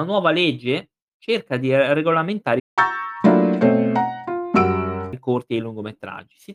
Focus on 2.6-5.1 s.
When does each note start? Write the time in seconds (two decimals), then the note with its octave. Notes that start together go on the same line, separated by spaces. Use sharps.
2.78 A#5 C#6 E6 G6 A6
3.24 F#3 A3 A#3 D4 E4 F4
3.61 B2 A3 C4 C5 C#5
3.95 F#5 A#5
4.27 F4
4.54 F#2 G3 F#4 E6 D7